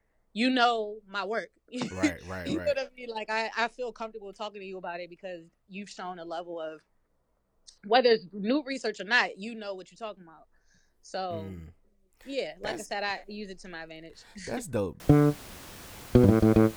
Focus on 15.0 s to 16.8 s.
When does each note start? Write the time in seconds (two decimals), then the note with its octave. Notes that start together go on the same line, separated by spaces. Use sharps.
15.09 D3
16.15 B2
16.23 G2
16.29 A2
16.42 A2
16.56 A2